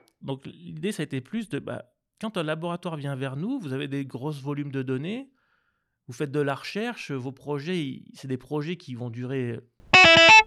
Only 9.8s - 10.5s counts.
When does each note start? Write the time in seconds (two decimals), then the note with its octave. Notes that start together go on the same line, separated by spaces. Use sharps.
9.94 F#4
10.05 E4
10.17 E4
10.29 A4